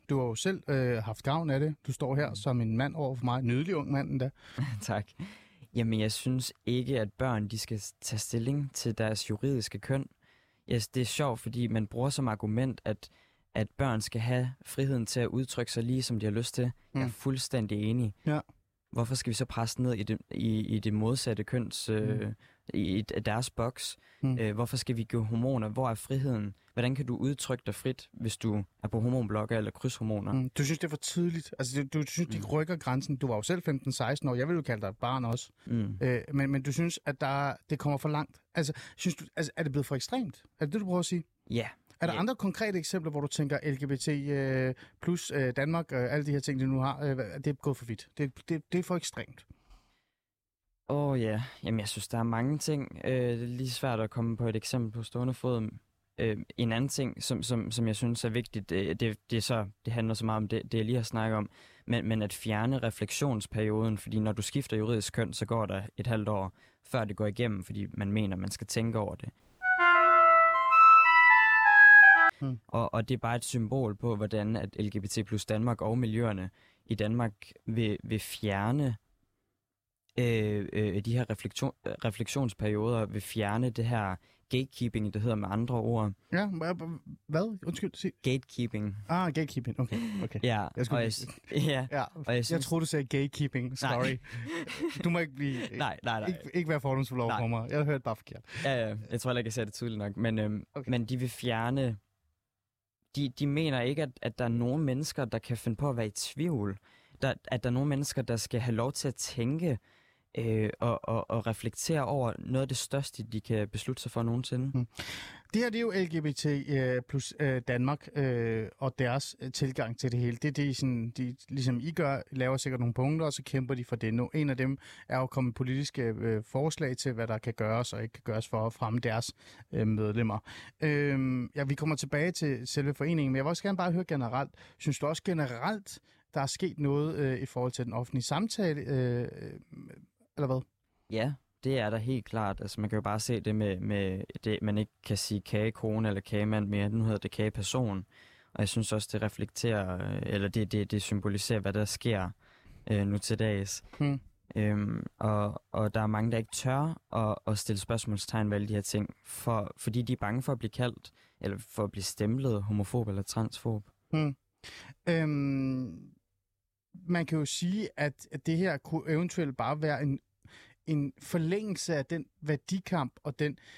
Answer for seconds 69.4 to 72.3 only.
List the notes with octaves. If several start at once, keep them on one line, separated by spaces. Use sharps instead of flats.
F#5
F4
E5
C6
E6
B5
A5
G#5
G5
E4